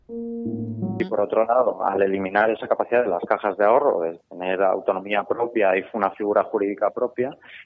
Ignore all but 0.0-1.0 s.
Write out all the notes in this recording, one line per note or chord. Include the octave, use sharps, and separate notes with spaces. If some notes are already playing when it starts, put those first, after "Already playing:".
A#3
A2
F#3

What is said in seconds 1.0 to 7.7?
y por otro lado, al eliminar esa capacidad de las cajas de ahorro, de tener autonomía propia y una figura jurídica propia,